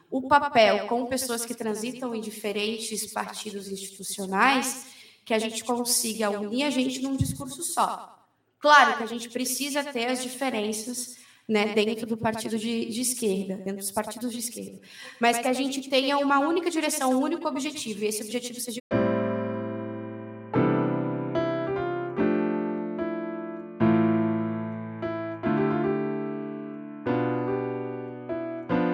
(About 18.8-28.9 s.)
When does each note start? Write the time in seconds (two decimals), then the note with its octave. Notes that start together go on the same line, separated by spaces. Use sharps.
18.91 A2 G3 C4 E4 D5
20.54 C3 E3 G3 B3 D4 A4
21.35 E4
21.67 G4
21.76 F4
22.16 F3 A3 D4 G4
22.98 E4
23.80 A2 E3 A3 E4 F4
25.02 E4
25.43 D3 A3 E4 F4
25.57 G4
25.70 F4
25.84 G4
27.06 B2 B3 D4 F4
27.48 G4
28.29 E4
28.69 F3 B3 D4 F4